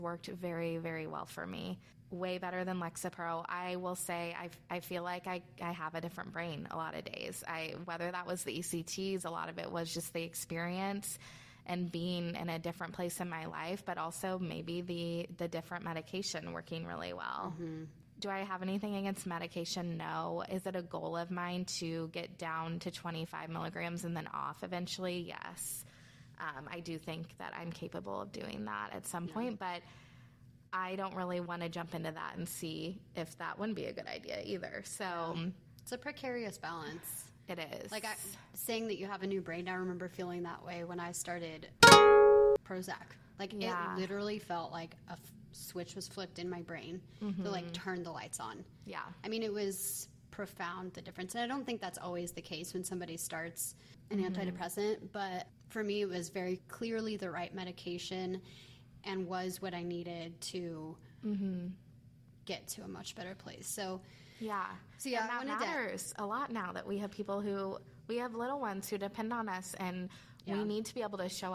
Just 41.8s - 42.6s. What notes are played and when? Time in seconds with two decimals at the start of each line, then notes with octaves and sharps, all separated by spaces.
41.83 A#4
41.87 C#5
41.91 G#4